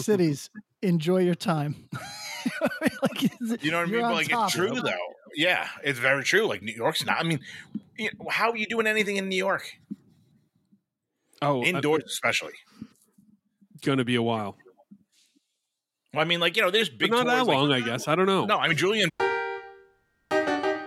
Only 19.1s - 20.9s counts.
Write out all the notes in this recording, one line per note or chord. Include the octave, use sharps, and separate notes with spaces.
G4 A#4
D#4 G4
D4 F#4
D#4 G4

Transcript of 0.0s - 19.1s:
cities, enjoy your time. like, You know what I mean? But like top. it's true though. Yeah, it's very true. Like New York's not. I mean, you know, how are you doing anything in New York Oh, indoors, especially? Going to be a while. Well, I mean, like you know, there's But big not that tours, like- long, I guess. I don't know. No, I mean Julien